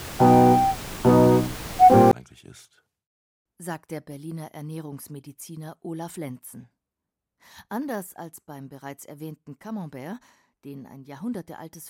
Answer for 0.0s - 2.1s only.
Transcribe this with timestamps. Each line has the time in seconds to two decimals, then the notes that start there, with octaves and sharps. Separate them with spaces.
0.20 B2 F#3 B3 D#4 G5
1.05 B2 F#3 B3 D#4
1.80 F#5
1.90 A#2 G3 C4 G5